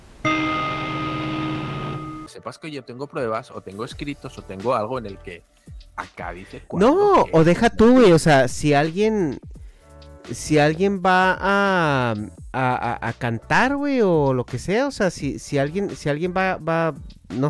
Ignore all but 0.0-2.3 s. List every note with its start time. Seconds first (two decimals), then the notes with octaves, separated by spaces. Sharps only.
0.25 D2 C3 D#4 D#6 C7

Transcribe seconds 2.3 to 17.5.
sepas que yo tengo pruebas o tengo escritos o tengo algo en el que acá dice No, o deja tú, güey, o sea, si alguien... Si alguien va a, a, a- a cantar, güey, o lo que sea, o sea, si, si alguien, si alguien va, va, no